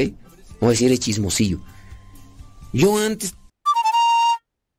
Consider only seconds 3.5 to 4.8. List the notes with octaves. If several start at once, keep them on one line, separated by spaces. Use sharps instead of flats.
D6
A#5
A5
A#5